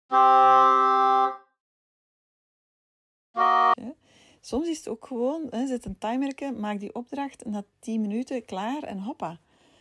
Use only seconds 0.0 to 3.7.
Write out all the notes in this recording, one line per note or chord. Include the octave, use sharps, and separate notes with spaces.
C4 G4 C5
A#3 F#4 A#4 D#5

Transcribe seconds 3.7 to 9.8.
Hè. Soms is het ook gewoon, hè, zet een timer, maak die opdracht, na 10 minuten klaar en hoppa.